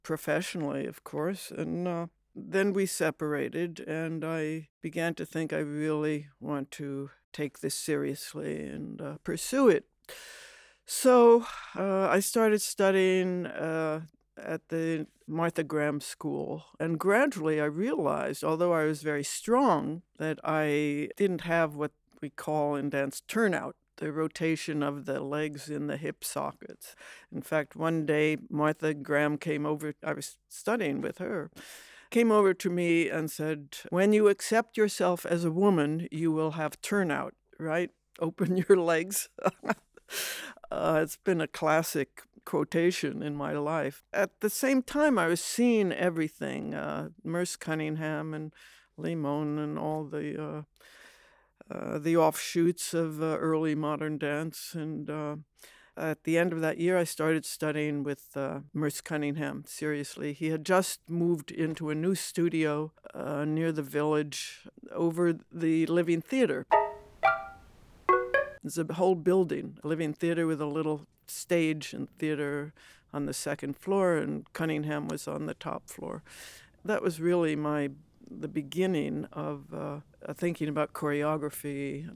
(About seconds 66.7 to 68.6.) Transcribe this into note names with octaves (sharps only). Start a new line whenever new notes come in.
G#4 D#5 E5 A5 A#5
E5 G5 D6 F6
F#4 B4
C#5 D5